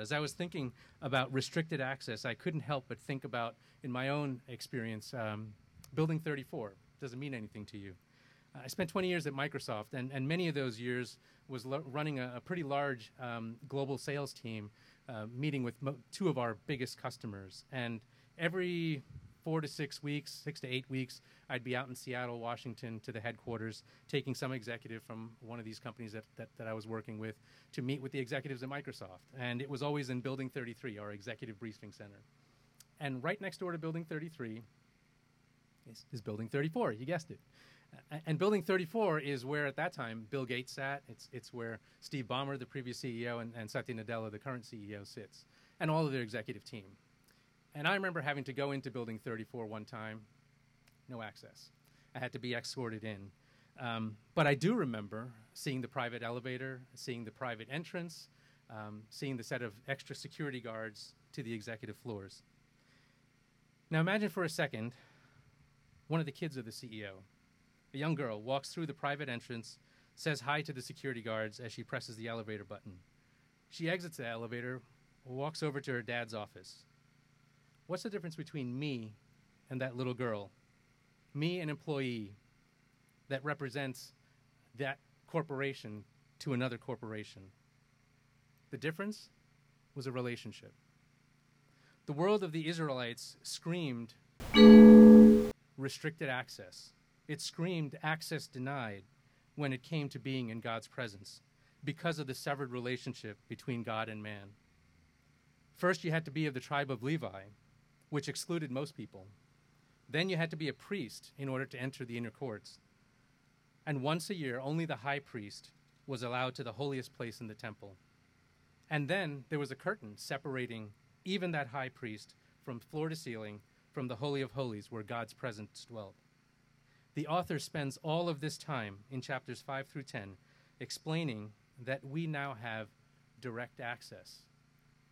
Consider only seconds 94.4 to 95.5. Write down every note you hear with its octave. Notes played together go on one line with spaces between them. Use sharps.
A3 D4 G#4 B4